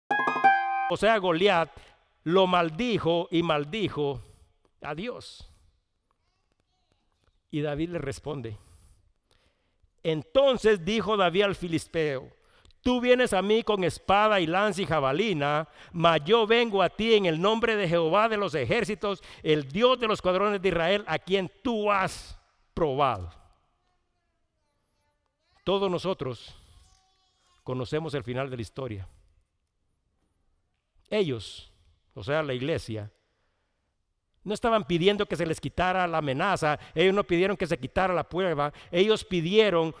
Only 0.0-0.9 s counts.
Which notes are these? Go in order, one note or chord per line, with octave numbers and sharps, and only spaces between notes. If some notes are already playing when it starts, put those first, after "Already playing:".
G#5
C6
D#6
C6
G5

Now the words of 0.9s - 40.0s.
o sea, Goliat, lo maldijo y maldijo a Dios. Y David le responde, entonces dijo David al filisteo, tú vienes a mí con espada y lanza y jabalina, mas yo vengo a ti en el nombre de Jehová de los ejércitos, el Dios de los cuadrones de Israel, a quien tú has probado. Todos nosotros conocemos el final de la historia. Ellos, o sea, la iglesia, no estaban pidiendo que se les quitara la amenaza, ellos no pidieron que se quitara la prueba, ellos pidieron